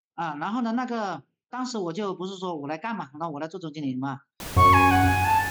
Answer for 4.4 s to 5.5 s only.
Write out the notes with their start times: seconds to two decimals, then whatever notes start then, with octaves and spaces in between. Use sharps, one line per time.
4.56 F#2 C#6
4.73 G#5
4.91 F#5
5.08 G#5
5.25 A5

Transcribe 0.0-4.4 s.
啊，然后呢那个当时我就不是说我来干嘛，那我来做总经理嘛，